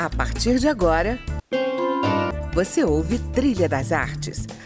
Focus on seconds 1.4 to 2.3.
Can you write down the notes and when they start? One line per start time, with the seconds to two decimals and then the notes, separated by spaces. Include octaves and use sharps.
1.53 C4 C#4 C5
1.78 C#4 F4 B5 C6
2.03 G2 D4 D#4 A4 A#4 D5 F5